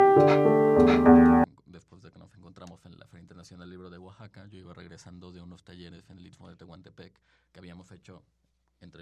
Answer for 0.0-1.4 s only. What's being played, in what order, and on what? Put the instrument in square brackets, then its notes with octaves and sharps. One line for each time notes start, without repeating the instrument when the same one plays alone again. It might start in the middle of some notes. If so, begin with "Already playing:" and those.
Already playing: [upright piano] G4
D3
A3
E2
E2